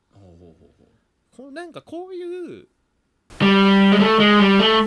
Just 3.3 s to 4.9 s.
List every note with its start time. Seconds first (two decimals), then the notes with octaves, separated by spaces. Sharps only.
3.42 G3
3.92 G#3
4.00 A3
4.20 G#3
4.39 G3
4.59 A3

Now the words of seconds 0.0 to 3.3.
ほうほうほうほう。こうなんかこういう